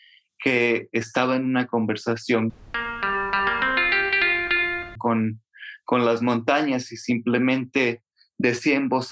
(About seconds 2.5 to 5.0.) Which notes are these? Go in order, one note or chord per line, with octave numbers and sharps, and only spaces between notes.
A#3
G3
G3
A#3
C4
F4
G4
G4
F4
F4